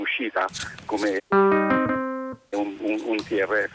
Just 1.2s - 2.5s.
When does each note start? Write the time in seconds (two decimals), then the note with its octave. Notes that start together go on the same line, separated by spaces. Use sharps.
1.32 G3 G4
1.52 D#4
1.70 C4
1.89 C4